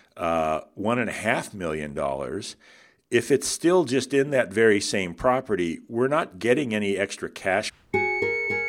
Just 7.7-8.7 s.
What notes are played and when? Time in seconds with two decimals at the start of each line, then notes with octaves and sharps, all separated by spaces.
7.94 F#4 G#4 C#7
8.22 G#4 A#4
8.50 G#4 A#4